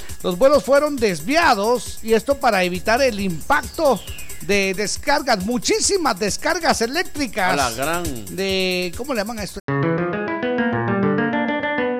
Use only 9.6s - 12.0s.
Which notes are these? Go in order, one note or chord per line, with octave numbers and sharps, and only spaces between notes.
C#3
E3
F3
G#3
E4
B3
A#3
A#2
G3
D3
A#3
D4
D4
D4
B3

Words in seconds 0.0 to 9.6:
los vuelos fueron desviados y esto para evitar el impacto de descargas, muchísimas descargas eléctricas. A la gran. De, ¿cómo le llaman a esto?